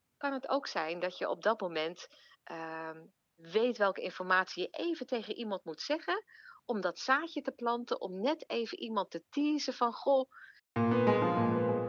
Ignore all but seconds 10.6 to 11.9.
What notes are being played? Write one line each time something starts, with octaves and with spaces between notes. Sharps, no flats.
A#2
B3
G#3
F3
A#2
B3
G#3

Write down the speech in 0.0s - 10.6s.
kan het ook zijn dat je op dat moment uh, weet welke informatie je even tegen iemand moet zeggen, om dat zaadje te planten, om net even iemand te teasen van, goh,